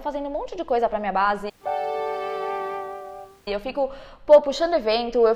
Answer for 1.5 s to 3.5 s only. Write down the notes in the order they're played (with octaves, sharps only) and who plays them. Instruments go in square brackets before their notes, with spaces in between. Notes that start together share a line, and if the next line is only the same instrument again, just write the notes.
[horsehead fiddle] G4 [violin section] A4 [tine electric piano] D5 F#5 G5